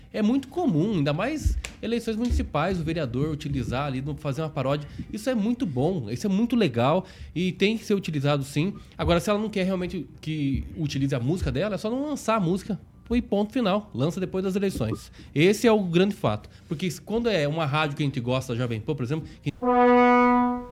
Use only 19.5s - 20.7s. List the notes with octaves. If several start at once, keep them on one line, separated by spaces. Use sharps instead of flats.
B3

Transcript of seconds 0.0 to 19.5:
é muito comum, ainda mais eleições municipais, o vereador utilizar ali, fazer uma paródia. Isso é muito bom, isso é muito legal e tem que ser utilizado sim. Agora, se ela não quer realmente que utilize a música dela, é só não lançar a música. E ponto final. Lança depois das eleições. Esse é o grande fato. Porque quando é uma rádio que a gente gosta, Jovem Pan, por exemplo, que a